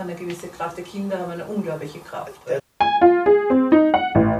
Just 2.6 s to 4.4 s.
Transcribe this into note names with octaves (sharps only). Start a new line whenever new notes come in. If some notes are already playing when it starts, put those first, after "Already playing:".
G#5
F4
G#4
C4
D#4
F#5
A1